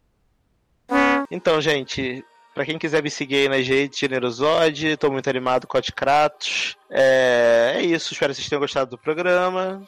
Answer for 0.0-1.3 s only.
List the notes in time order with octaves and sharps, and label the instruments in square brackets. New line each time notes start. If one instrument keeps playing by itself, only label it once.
[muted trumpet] B3 [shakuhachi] C#4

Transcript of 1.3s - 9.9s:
Então, gente, pra quem quiser me seguir aí nas redes, Generosode, tô muito animado com a Kratos. É, é isso, espero que vocês tenham gostado do programa.